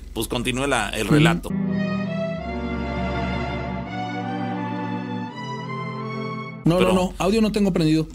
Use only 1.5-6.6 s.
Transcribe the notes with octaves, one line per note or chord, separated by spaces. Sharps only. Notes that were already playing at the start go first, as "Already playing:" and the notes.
Already playing: E2 B2 G3
D#5
E5
C#2 B2 F#3 A#3 D4 F5
A#2 F#3 B3 D4 F#5
G5
A5
C3 E3 A3 B5
C6
C#6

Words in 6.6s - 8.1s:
No, pero, no, no. Audio no tengo prendido.